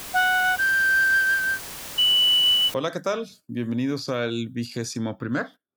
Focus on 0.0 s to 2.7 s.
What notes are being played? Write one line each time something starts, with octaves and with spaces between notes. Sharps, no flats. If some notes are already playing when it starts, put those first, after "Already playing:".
F#5
G6
F#7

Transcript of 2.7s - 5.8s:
Hola, ¿qué tal? Bienvenidos al vigésimo primer